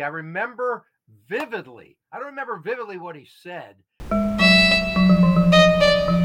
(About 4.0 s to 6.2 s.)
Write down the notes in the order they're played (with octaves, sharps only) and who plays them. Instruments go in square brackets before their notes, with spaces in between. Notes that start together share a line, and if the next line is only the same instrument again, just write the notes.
[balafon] G#3
[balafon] F#3 [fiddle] E5
[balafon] F#3
F3
E3
F3
[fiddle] D#5
D5
[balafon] F3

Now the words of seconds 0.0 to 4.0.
I remember vividly. I don't remember vividly what he said,